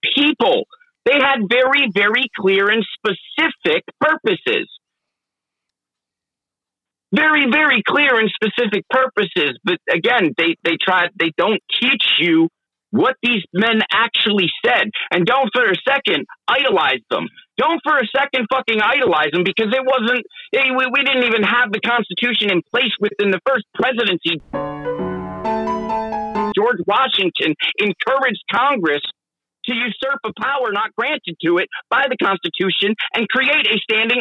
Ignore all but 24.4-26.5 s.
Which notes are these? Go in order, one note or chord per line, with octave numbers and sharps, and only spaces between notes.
D3 C#5
B4
F#2
A3 A5
B5
A3 A5
G#5
G#3 A5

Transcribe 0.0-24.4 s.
people. They had very, very clear and specific purposes. Very, very clear and specific purposes. But again, they, they try, they don't teach you what these men actually said. And don't for a second idolize them. Don't for a second fucking idolize them because it wasn't, we, we didn't even have the Constitution in place within the first presidency.